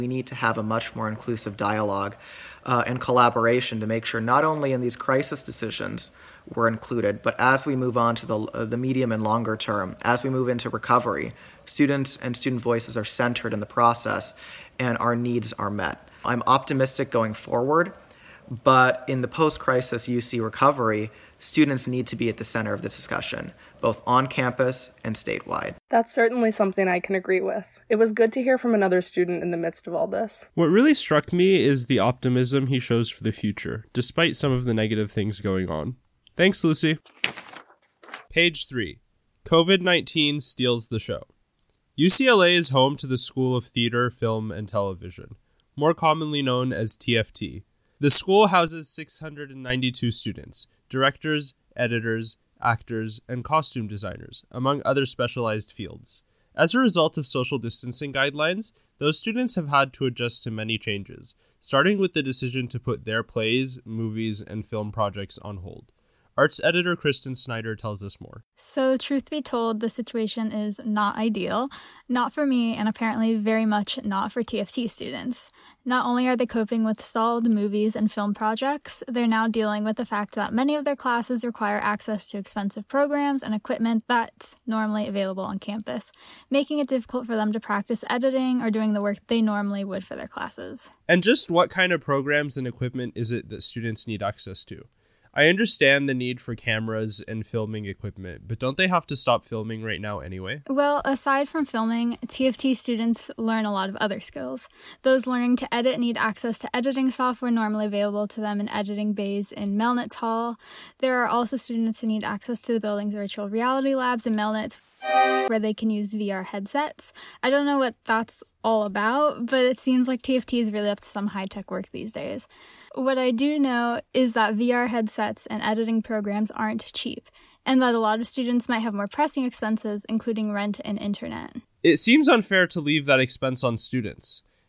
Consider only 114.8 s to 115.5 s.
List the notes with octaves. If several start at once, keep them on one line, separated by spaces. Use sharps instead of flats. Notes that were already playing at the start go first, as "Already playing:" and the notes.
C4 G4 D#5 G5